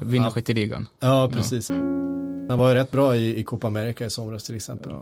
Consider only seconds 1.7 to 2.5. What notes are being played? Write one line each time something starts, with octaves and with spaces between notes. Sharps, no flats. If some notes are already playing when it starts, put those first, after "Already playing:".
Already playing: F2 C#4
F3